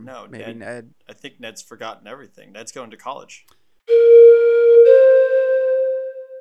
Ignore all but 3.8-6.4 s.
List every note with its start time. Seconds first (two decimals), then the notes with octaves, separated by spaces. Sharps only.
3.88 A#4
4.85 C5